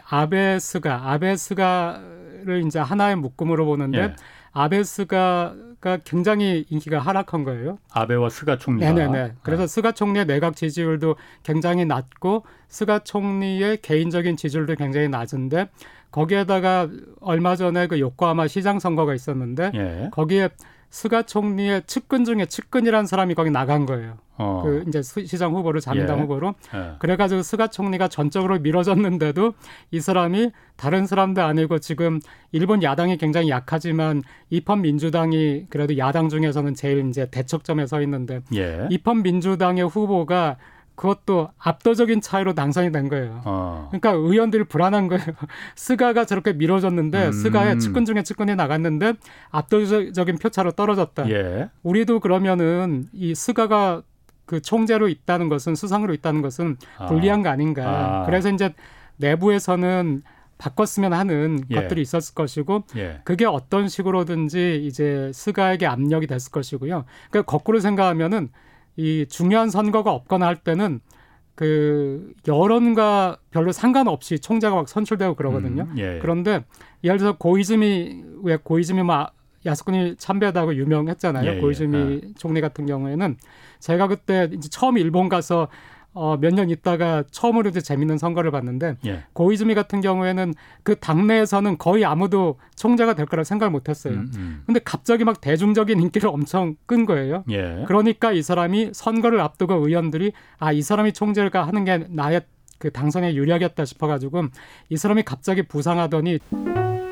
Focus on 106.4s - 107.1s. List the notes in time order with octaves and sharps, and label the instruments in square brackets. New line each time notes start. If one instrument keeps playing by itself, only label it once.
[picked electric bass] G#3 B3 D4
[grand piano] F4
[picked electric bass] A2 [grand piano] F#4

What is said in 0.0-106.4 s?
아베스가 아베스가를 이제 하나의 묶음으로 보는데 예. 아베스가가 굉장히 인기가 하락한 거예요. 아베와 스가 총리가. 네네네. 그래서 아. 스가 총리의 내각 지지율도 굉장히 낮고 스가 총리의 개인적인 지지율도 굉장히 낮은데 거기에다가 얼마 전에 그 요코하마 시장 선거가 있었는데 예. 거기에 스가 총리의 측근 중에 측근이라는 사람이 거기 나간 거예요. 어. 그 이제 시장 후보를 자민당 예. 후보로. 예. 그래가지고 스가 총리가 전적으로 밀어줬는데도 이 사람이 다른 사람도 아니고 지금 일본 야당이 굉장히 약하지만 입헌 민주당이 그래도 야당 중에서는 제일 이제 대척점에 서 있는데 예. 입헌 민주당의 후보가 그것도 압도적인 차이로 당선이 된 거예요. 어. 그러니까 의원들이 불안한 거예요. 스가가 저렇게 밀어줬는데 음. 스가의 측근 중에 측근이 나갔는데 압도적인 표차로 떨어졌다. 예. 우리도 그러면은 이 스가가 그 총재로 있다는 것은 수상으로 있다는 것은 아. 불리한 거 아닌가. 아. 그래서 이제 내부에서는 바꿨으면 하는 예. 것들이 있었을 것이고 예. 그게 어떤 식으로든지 이제 스가에게 압력이 됐을 것이고요. 그러니까 거꾸로 생각하면은 이 중요한 선거가 없거나 할 때는 그 여론과 별로 상관없이 총재가 막 선출되고 그러거든요. 음, 예. 그런데 예를 들어서 고이즈미 왜 고이즈미 막 야스쿠니 참배하다고 유명했잖아요. 예, 예. 고이즈미 예. 총리 같은 경우에는 제가 그때 이제 처음 일본 가서 어, 몇년 있다가 처음으로 이제 재밌는 선거를 봤는데 예. 고이즈미 같은 경우에는 그 당내에서는 거의 아무도 총재가 될 거라 생각을 못 했어요. 음, 음. 근데 갑자기 막 대중적인 인기를 엄청 끈 거예요. 예. 그러니까 이 사람이 선거를 앞두고 의원들이 아, 이 사람이 총재가 하는 게 나의 그 당선에 유리하겠다 싶어가지고 이 사람이 갑자기 부상하더니